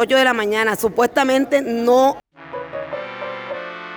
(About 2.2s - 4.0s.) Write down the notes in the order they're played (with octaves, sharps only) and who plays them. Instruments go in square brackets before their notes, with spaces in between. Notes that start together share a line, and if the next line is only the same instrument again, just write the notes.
[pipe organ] D#2 C#3 E3
[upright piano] B4 C#5
C#5 D#5
[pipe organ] B2 G3 C4 F4 A4 [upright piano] C5 D5
[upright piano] C5 D5
C#5
[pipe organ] F3 A3 D4 F#4 [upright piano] C5 D5